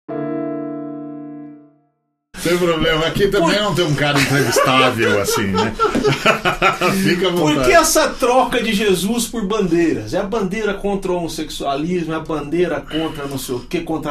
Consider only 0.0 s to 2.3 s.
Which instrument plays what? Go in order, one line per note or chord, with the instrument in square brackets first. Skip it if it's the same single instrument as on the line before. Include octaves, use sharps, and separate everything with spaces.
[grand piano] D3 A#3 E4